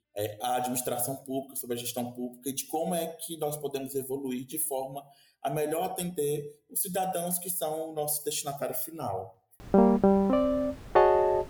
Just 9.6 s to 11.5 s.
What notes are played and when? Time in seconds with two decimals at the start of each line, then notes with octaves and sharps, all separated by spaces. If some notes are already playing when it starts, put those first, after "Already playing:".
9.74 G3 A#3
10.03 G3
10.30 C4 D5
10.95 F#4 G#4 C#5 D#5 A5